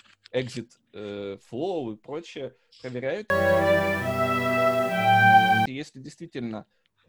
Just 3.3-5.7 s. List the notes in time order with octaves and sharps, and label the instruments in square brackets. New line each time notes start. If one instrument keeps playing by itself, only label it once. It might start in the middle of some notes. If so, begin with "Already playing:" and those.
Already playing: [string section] F#2 E3 G3 C#5
D5
B2 G3 E5
A2 F#3 G5